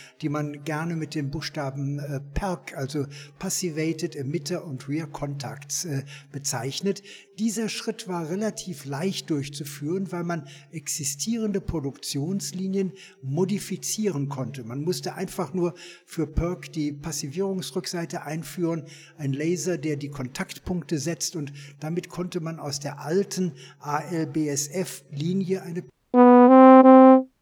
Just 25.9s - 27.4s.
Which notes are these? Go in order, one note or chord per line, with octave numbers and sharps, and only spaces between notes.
B3
C4
C4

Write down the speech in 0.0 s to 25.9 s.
die man gerne mit den Buchstaben äh, PERC, also Passivated Emitter und Rear Contacts äh, bezeichnet. Dieser Schritt war relativ leicht durchzuführen, weil man existierende Produktionslinien modifizieren konnte. Man musste einfach nur für PERC die Passivierungsrückseite einführen, ein Laser, der die Kontaktpunkte setzt und damit konnte man aus der alten ALBSF-Linie eine